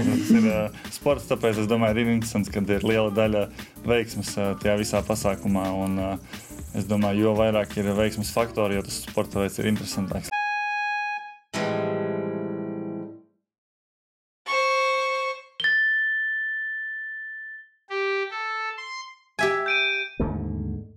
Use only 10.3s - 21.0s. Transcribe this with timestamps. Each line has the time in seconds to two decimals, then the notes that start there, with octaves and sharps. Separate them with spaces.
10.32 G#5
11.54 A2 C3 E3 F3 G3 G#3
14.46 C5 C#6
15.60 A6 G7
17.90 G4
18.31 A4
18.78 C6
19.39 G4 E5 G#5
19.66 G6 D7 D#7
20.20 D#2 G#2 D3 A3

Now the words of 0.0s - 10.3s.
Tas ir uh, sports, tāpēc es domāju, ir interesants, ka ir liela daļa veiksmes uh, tajā visā pasākumā. Un, uh, Es domāju, jo vairāk ir veiksmes faktori, jo tas sporta veids ir interesantāks.